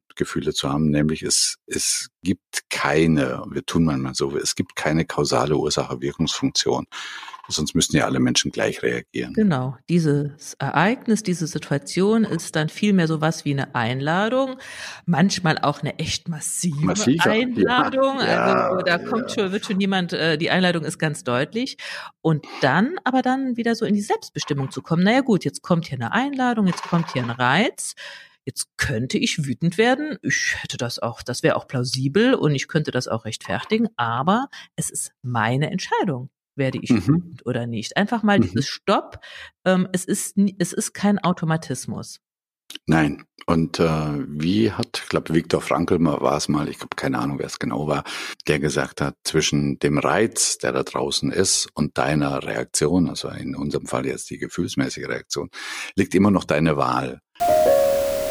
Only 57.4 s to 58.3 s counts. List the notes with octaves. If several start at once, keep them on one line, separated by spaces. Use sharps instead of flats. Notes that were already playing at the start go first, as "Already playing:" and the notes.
Already playing: F5
D#5
C#5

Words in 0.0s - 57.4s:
Gefühle zu haben, nämlich es, es gibt keine, wir tun manchmal so, es gibt keine kausale Ursache-Wirkungsfunktion. Sonst müssten ja alle Menschen gleich reagieren. Genau. Dieses Ereignis, diese Situation ist dann vielmehr sowas wie eine Einladung. Manchmal auch eine echt massive Massiver. Einladung. Ja, also da kommt ja. schon, wird schon jemand, äh, die Einladung ist ganz deutlich. Und dann, aber dann wieder so in die Selbstbestimmung zu kommen. Naja gut, jetzt kommt hier eine Einladung, jetzt kommt hier ein Reiz. Jetzt könnte ich wütend werden. Ich hätte das auch, das wäre auch plausibel und ich könnte das auch rechtfertigen, aber es ist meine Entscheidung werde ich mhm. wütend oder nicht. Einfach mal mhm. dieses Stopp. Ähm, es ist es ist kein Automatismus. Nein. Und äh, wie hat, ich glaube, Viktor Frankl war es mal, ich habe keine Ahnung, wer es genau war, der gesagt hat, zwischen dem Reiz, der da draußen ist, und deiner Reaktion, also in unserem Fall jetzt die gefühlsmäßige Reaktion, liegt immer noch deine Wahl.